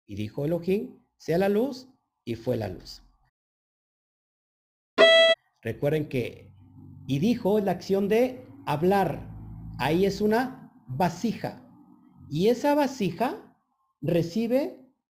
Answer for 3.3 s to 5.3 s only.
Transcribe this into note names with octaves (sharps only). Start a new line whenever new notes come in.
E5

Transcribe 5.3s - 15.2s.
Recuerden que, y dijo la acción de hablar. Ahí es una vasija. Y esa vasija recibe